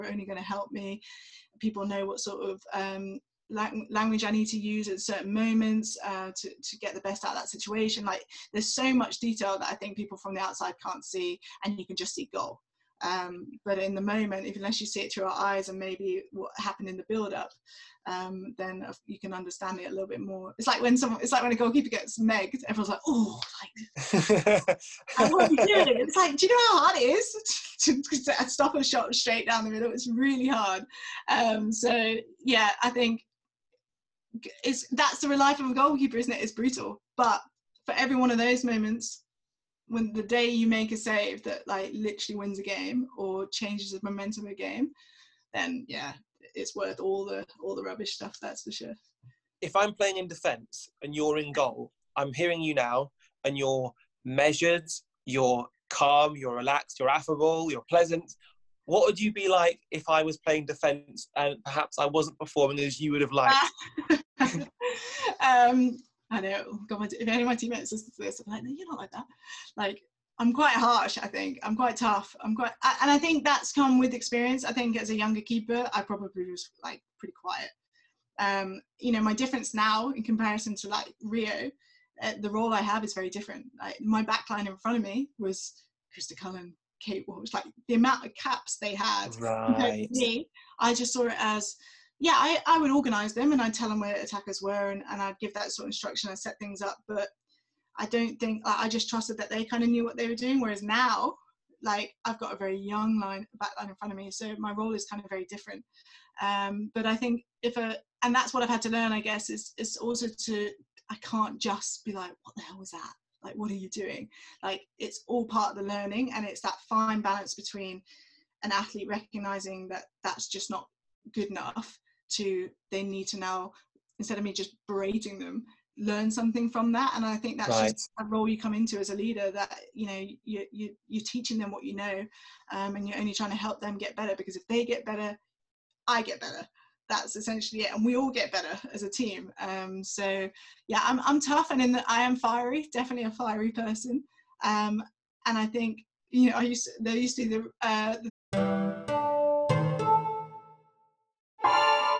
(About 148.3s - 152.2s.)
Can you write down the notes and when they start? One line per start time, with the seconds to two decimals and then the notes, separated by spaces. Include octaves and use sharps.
148.53 E3 G3
149.08 D4
149.69 D#3 C5
149.99 A4
151.64 A4 D5 G#5 B5 C6 F6